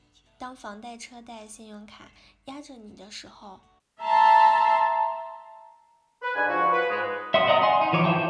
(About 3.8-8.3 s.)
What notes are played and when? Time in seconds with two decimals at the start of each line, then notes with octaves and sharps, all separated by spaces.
4.01 E5 A5 A#5 C6
6.22 B4
6.35 G#2 D3 G#5
6.48 F3 F#4
6.72 B4
6.90 G#2 G#3
7.34 E5 F#5 C6 D#6
7.47 D5 D#5 F#5 A#5 D#6
7.62 F#5 G#5 C6
7.81 D#4
7.93 E3 F3 C#5 D6
8.04 B4 C5 E5 G5 A5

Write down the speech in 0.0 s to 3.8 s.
当房贷、车贷、信用卡压着你的时候。